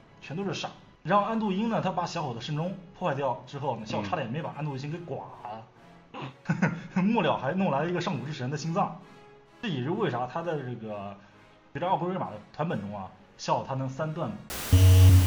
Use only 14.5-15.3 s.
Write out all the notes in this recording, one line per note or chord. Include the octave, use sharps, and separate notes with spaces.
F#2